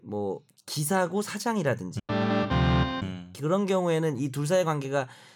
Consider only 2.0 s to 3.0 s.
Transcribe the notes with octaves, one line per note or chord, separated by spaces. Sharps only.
A2 G3 D4
D4
D2 C3 F3 C4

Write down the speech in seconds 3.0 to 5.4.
음. 그런 경우에는 이둘 사이의 관계가